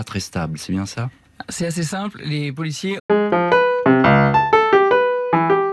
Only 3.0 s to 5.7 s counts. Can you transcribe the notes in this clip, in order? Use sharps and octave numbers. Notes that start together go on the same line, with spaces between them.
G#3
F3
B4
C3
C#2
A5
A4
G4
B4
E3
G4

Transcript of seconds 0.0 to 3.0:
très stables. C'est bien ça? C'est assez simple. Les policiers